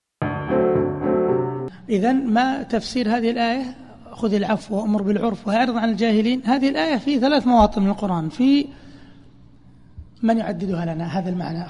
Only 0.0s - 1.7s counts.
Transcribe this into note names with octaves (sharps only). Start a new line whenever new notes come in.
D2
D3 F#3 A3 C4
D2
D3 F#3 A3 C4
C3